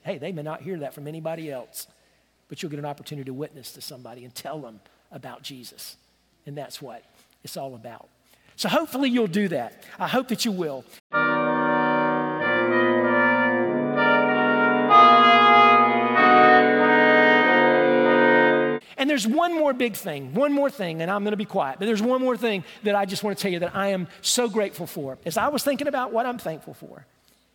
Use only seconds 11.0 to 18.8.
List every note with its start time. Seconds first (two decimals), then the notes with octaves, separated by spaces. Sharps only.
11.13 D#3 F#3 B3 A#4 D5
11.44 A#4 D5
12.38 A#2 F3 B3 A#4 D5
12.70 B4 D#5
13.01 A#4 D5
13.64 D3 G#3 B3
13.95 A#4 D5
14.27 F#4 A#4
14.89 B2 A#3 F4 G#4
16.15 D3 G#3 B3 D#4 F#4
16.79 D#4
17.41 D3 F3 B3
18.04 D#4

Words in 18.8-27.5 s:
And there's one more big thing, one more thing, and I'm going to be quiet, but there's one more thing that I just want to tell you that I am so grateful for. As I was thinking about what I'm thankful for,